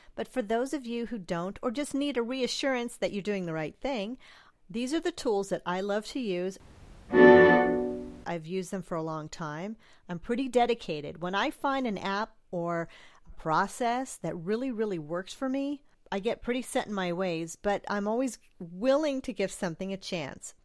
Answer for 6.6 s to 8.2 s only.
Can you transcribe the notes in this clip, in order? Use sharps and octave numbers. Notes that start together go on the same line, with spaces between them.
F3 B3 D4 F#4 A4